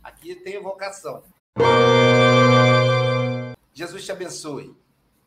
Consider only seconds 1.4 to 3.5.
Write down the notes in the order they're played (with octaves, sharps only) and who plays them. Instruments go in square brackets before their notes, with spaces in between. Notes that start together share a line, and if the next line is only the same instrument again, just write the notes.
[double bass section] B2 [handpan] A#4 [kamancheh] C5 D6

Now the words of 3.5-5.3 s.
Jesus te abençoe.